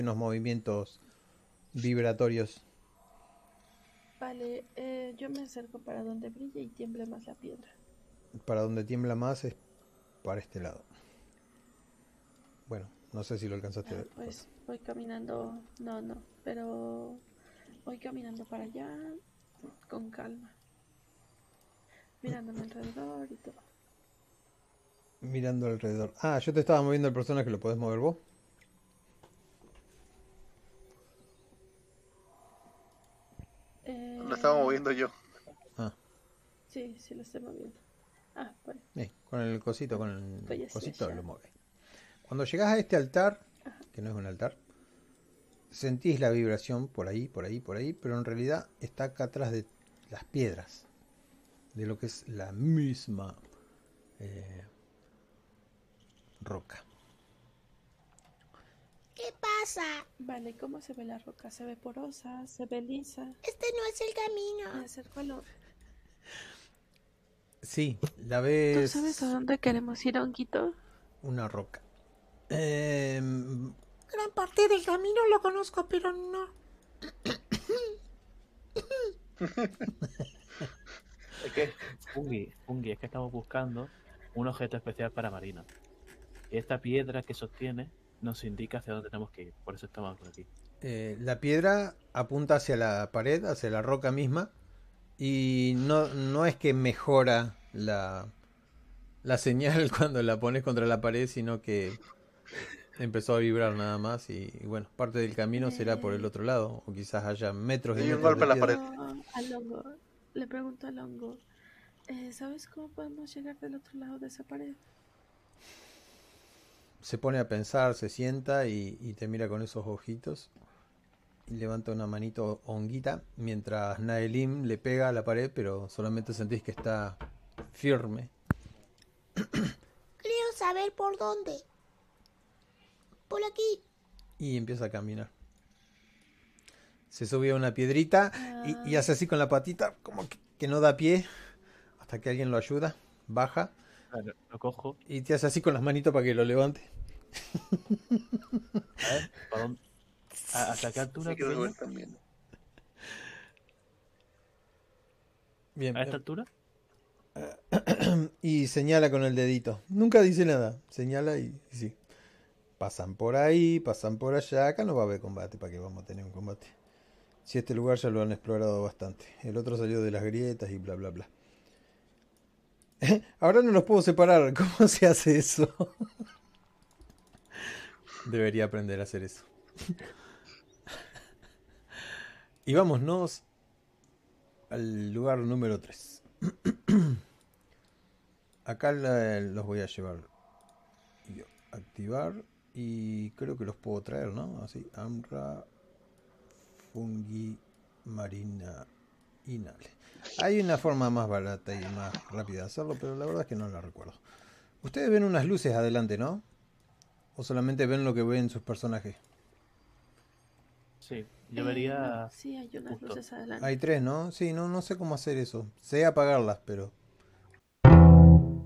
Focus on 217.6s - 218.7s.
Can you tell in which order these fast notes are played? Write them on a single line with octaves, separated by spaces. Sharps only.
C3 D#3 E3 E2